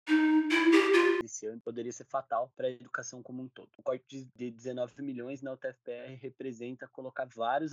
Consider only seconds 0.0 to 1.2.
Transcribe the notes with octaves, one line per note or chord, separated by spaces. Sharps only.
D#4
E4
G4
F4